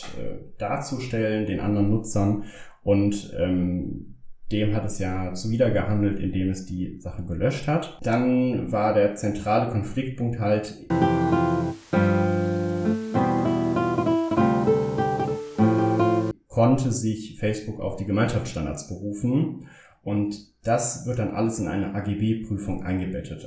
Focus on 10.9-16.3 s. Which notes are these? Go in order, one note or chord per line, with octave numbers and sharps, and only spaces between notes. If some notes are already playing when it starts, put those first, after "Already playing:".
Already playing: F2 C3 E3
G4
F4
G2 F3 G3
A3
E2 B2 G3 C4
E4
F4
F4
E4
E4
D2 C3 G3 F4
A4
G4
G4
A4
A2 F3 G4
G4
F4